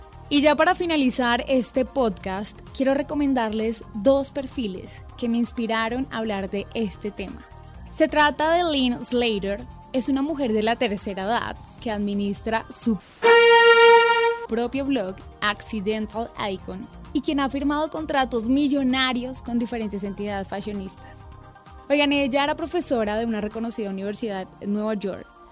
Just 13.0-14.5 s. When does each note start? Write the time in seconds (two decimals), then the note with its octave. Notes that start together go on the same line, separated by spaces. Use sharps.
13.23 A#4